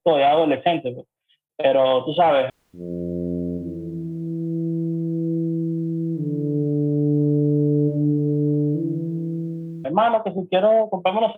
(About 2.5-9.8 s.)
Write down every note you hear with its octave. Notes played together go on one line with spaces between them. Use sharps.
F2
E3
D3
D3
E3